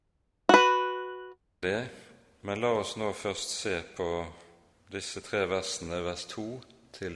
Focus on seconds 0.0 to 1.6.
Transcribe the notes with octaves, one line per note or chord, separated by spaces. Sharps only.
F#4 B4